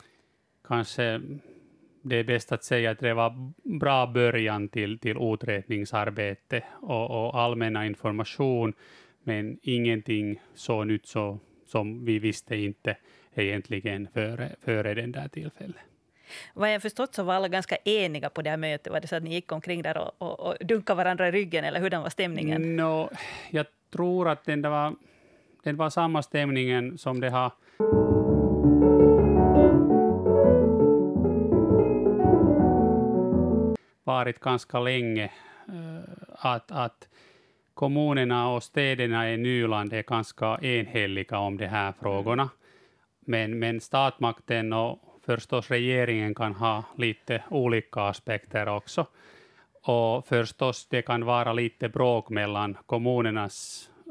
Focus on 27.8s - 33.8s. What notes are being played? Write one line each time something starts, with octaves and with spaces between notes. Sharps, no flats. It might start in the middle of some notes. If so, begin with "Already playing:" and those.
Already playing: G#3 A4
B1
B1
D2
D2
D3
F#3 A4
D2 A4
D2 G#4
F#2 F#4
F#2 D4
E4
D3
A3 F#4
F#2
F#2 A4
C#5
E2 B4
A3 A4
D3 A4
F#3
E2
G#4
A3
B1 E4
B1 A4
G#4
B2
G#3 G#4
B1 F#4
E4
B1 D4
E2 F#4
A3
B2
F#3
E2
A3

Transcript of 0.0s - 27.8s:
kanske det är bäst att säga att det var bra början till, till utredningsarbete och, och allmänna information, men ingenting så nytt så, som vi visste inte egentligen före, före den där tillfället. Vad jag förstått så var alla ganska eniga på det här mötet. Var det så att ni gick omkring där och, och, och dunkade varandra i ryggen, eller hur var stämningen? No, jag tror att den var, den var samma stämningen som det har